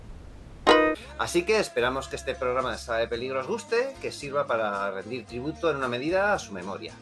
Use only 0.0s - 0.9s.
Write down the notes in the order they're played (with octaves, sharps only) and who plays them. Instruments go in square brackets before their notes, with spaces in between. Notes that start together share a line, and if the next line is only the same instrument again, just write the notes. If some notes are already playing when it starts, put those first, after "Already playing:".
[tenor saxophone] D#4 [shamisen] F4 A#4 B4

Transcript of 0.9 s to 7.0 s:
Así que esperamos que este programa de Sala de Peligro os guste, que sirva para rendir tributo en una medida a su memoria.